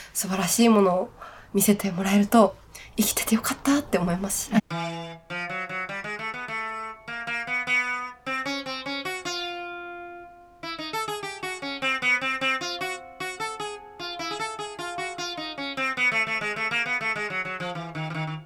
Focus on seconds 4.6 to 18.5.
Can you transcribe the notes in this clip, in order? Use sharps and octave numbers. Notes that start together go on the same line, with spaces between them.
E3
F3
F#3
F#3
G3
G#3
A3
B3
A3
A#3
A#3
B3
B3
C4
C#4
C4
C#4
F#4
F4
E4
D#4
A4
G#4
G4
F#4
C#4
C4
B3
C4
C4
F4
F#4
F#4
A4
G#4
F4
E4
G#4
A4
G#4
F4
F#4
F4
D#4
C#4
C4
B3
A3
A3
G#3
A3
A#3
B3
A3
G#3
F#3
F#3
F3
E3
D#3
E3
D#3
D#3